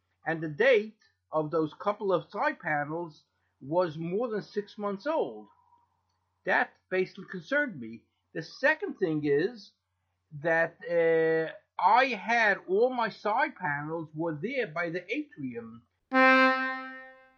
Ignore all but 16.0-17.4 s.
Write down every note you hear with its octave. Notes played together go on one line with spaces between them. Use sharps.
C4